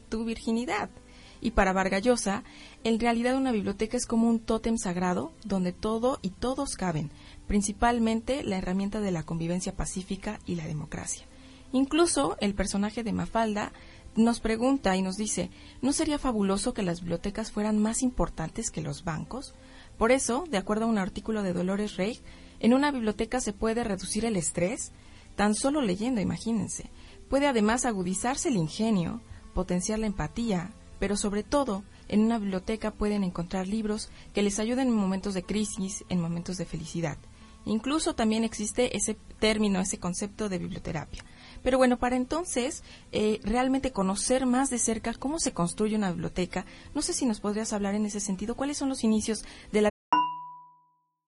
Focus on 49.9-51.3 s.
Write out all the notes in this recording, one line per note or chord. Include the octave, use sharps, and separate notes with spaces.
B5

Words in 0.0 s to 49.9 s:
tu virginidad. Y para Vargallosa, en realidad una biblioteca es como un tótem sagrado donde todo y todos caben, principalmente la herramienta de la convivencia pacífica y la democracia. Incluso el personaje de Mafalda nos pregunta y nos dice, ¿no sería fabuloso que las bibliotecas fueran más importantes que los bancos? Por eso, de acuerdo a un artículo de Dolores Rey, en una biblioteca se puede reducir el estrés, tan solo leyendo, imagínense. Puede además agudizarse el ingenio, potenciar la empatía, pero sobre todo, en una biblioteca pueden encontrar libros que les ayuden en momentos de crisis, en momentos de felicidad. Incluso también existe ese término, ese concepto de biblioterapia. Pero bueno, para entonces eh, realmente conocer más de cerca cómo se construye una biblioteca, no sé si nos podrías hablar en ese sentido, ¿cuáles son los inicios de la